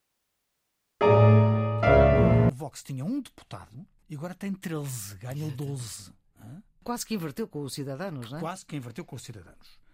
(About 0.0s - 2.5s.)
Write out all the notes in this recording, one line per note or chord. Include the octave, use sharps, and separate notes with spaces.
A2 G#4 D5 A#5
C#2 C#3 D5 E5 F5
A#1 E2 F3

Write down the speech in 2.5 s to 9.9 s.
O Vox tinha um deputado e agora tem 13, ganhou 12. Quase que inverteu com os cidadãos, não é? Quase que inverteu com os cidadãos.